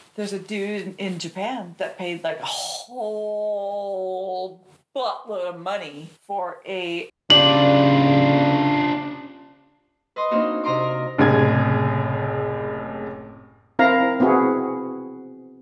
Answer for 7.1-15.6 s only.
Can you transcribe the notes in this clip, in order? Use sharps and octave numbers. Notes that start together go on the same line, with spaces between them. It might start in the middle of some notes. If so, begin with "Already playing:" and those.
C#3 C#4 D4 F4 G4 D5 F#7
B4 D#5 C6 D#6
A#3 C4 D4 D#4 F#4
C3 D#5 A#5 C6 D6
A#4
F#1 A2 C3 G#4 G#6
C4 E4 A#4 F5 A#5
B3 C4 E4 F#4 G#4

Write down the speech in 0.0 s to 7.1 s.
there's a dude in Japan that paid like a whole buttload of money for a